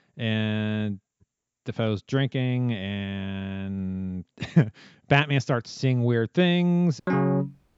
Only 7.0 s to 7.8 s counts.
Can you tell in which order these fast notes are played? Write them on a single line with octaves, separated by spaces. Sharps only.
F#3 C#4 C#3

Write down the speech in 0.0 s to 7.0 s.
and Dafoe's drinking, and Batman starts seeing weird things,